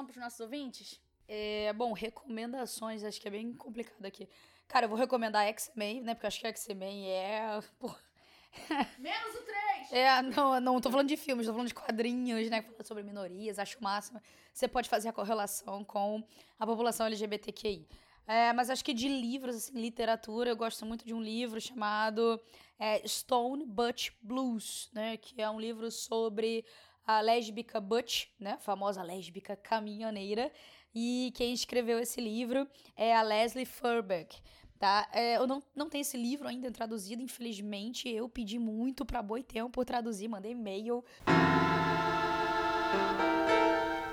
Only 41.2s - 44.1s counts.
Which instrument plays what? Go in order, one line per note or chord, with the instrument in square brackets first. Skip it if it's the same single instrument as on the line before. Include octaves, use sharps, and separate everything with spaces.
[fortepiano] F#2 C3 E3 [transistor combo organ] E4 F4 A4
[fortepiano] G3
[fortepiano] E4 A#4 [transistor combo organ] G5
[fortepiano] E4 A4 A#4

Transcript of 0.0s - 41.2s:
para os nossos ouvintes? É, bom, recomendações, acho que é bem complicado aqui. Cara, eu vou recomendar X-Men, né? Porque acho que X-Men é. Porra, Menos o 3! É, não, não tô falando de filmes, tô falando de quadrinhos, né? Falando sobre minorias, acho máximo. Você pode fazer a correlação com a população LGBTQI. É, mas acho que de livros, assim, literatura, eu gosto muito de um livro chamado é, Stone Butch Blues, né? Que é um livro sobre a lésbica Butch, né? A famosa lésbica caminhoneira. E quem escreveu esse livro é a Leslie Furbeck. Tá? É, eu não, não tenho esse livro ainda traduzido, infelizmente. Eu pedi muito pra Boitempo traduzir, mandei e-mail